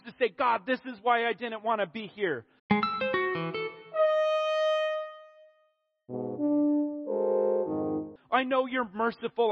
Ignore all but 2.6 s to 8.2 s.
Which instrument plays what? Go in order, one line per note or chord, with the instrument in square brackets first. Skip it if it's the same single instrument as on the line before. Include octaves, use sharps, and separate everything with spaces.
[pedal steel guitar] G#3
E6
C5
F#4
E3
A4
[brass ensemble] D#5
[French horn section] G#2 B2
D4
G#3 F#4 A4 A#4 C5
F2 G#2 D#3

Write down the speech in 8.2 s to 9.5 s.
I know you're merciful.